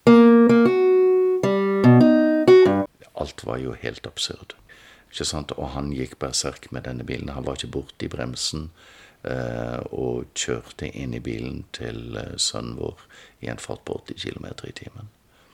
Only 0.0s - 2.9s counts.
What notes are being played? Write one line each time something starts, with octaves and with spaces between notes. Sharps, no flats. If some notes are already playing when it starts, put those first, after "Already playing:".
A#3
A#3
F#4
G3
B2
D#4
F#4
G2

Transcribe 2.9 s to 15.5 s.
alt var jo helt absurd. Ikke sant? Og han gikk berserk med denne bilen. Han var ikke borti bremsen uh, og kjørte inn i bilen til uh, sønnen vår i en fart på 80 km i timen.